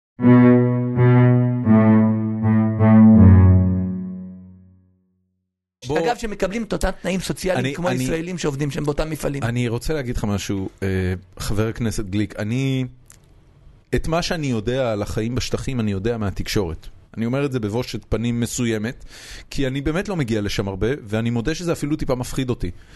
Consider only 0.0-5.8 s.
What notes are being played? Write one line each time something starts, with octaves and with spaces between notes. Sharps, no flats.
B2
B2
A2
A2
A2
F#2